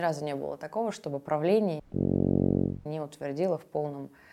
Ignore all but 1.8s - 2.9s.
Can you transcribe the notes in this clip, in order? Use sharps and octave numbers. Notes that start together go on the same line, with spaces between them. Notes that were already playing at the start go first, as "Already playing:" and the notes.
F#1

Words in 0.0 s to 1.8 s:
разу не было такого, чтобы правление